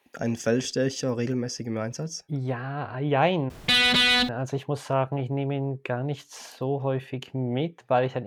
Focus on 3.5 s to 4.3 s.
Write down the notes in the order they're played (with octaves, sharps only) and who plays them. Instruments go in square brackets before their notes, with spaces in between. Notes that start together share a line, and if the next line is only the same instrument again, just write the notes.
[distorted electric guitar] B3
B3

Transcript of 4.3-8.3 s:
Also, ich muss sagen, ich nehme ihn gar nicht so häufig mit, weil ich dann